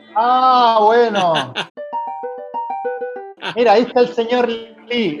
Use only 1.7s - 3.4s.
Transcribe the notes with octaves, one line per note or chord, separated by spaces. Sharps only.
D5
A#5
G5
B4
D5
A#5
G5
B4
B4
G4